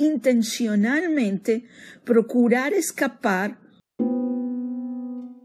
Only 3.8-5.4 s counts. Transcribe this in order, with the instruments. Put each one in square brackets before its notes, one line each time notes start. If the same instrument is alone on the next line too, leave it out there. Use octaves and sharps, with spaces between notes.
[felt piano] B3 C4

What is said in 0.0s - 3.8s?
intencionalmente procurar escapar